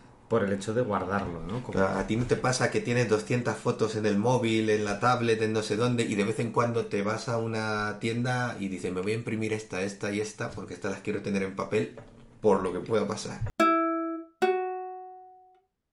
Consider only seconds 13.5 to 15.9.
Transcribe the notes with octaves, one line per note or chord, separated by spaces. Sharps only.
E4
F#4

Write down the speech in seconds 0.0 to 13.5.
por el hecho de guardarlo, ¿no? Como- a ti no te pasa que tienes 200 fotos en el móvil, en la tablet, en no sé dónde, y de vez en cuando te vas a una tienda y dices, me voy a imprimir esta, esta y esta, porque estas las quiero tener en papel por lo que pueda pasar.